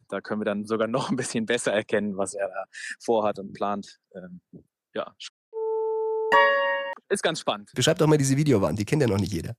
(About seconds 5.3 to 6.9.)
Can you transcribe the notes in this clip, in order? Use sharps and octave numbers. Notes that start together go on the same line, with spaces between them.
A4
C#5 A#5